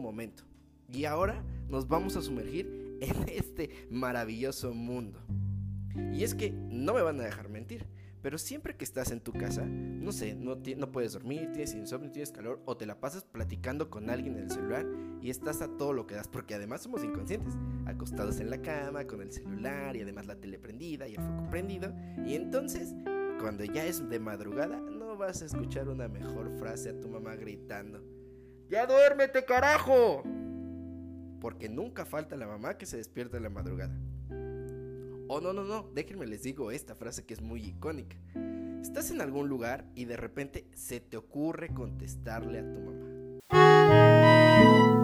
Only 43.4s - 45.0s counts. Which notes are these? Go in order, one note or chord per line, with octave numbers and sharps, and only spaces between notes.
D#3 F#4 G#4
A#2 C#3 D#4
B5
A3 B3 A4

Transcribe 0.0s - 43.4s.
momento. Y ahora nos vamos a sumergir en este maravilloso mundo. Y es que no me van a dejar mentir, pero siempre que estás en tu casa, no sé, no, puedes dormir, tienes insomnio, tienes calor, o te la pasas platicando con alguien en el celular y estás a todo lo que das, porque además somos inconscientes, acostados en la cama, con el celular y además la tele prendida y el foco prendido, y entonces, cuando ya es de madrugada, no vas a escuchar una mejor frase a tu mamá gritando, ¡Ya duérmete, carajo! Porque nunca falta la mamá que se despierta en la madrugada. Oh, no, no, no, déjenme les digo esta frase que es muy icónica. Estás en algún lugar y de repente se te ocurre contestarle a tu mamá.